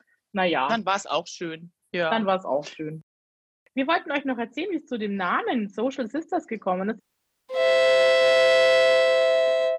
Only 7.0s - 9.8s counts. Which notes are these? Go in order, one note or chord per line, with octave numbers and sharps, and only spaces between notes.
C5 E5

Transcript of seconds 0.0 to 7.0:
naja. Dann war es auch schön. Ja. Dann war es auch schön. Wir wollten euch noch erzählen, wie es zu dem Namen Social Sisters gekommen ist.